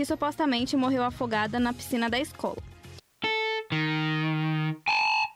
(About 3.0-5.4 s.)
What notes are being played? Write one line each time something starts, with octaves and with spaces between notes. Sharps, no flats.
A4
D#3
G#5 A5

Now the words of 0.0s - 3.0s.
supostamente morreu afogada na piscina da escola.